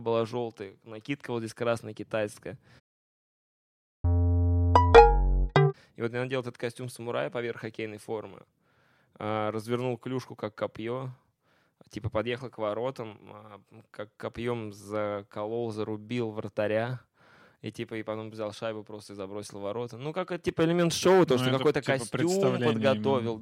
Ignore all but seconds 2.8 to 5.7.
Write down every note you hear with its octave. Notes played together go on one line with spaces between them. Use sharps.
F2
B5
F#1 A#4 G5 G#5
D3 G4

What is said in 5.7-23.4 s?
И вот я надел этот костюм самурая поверх хоккейной формы, а, развернул клюшку как копье, типа подъехал к воротам, а, как копьем заколол, зарубил вратаря. И типа и потом взял шайбу просто и забросил ворота. Ну, как это, типа элемент шоу, то, Ну, что какой-то типа, костюм подготовил, именно.